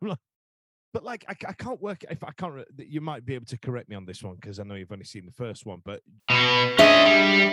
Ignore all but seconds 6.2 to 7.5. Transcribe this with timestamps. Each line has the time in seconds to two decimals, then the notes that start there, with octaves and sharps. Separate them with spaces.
6.30 B2 B3
6.79 C#4 D4 G#4 D#5 E5
7.05 G3